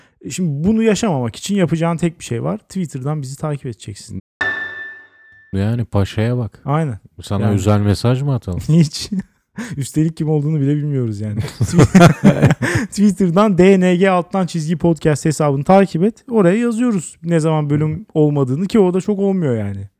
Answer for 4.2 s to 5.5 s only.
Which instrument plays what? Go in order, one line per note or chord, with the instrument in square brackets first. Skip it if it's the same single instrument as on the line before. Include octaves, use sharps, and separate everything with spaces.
[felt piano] A6